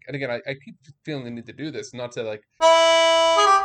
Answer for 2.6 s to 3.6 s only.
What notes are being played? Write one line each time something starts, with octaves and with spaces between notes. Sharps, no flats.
E4
G#4
G4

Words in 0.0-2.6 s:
and again I, I keep feeling the need to do this, not to like